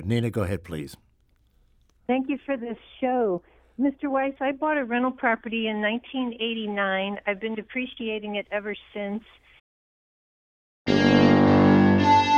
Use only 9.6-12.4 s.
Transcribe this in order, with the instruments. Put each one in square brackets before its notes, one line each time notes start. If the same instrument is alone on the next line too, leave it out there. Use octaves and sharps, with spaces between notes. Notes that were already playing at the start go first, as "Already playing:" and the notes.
[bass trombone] G1 [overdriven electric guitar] A#3
[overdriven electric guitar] G2
D4 A5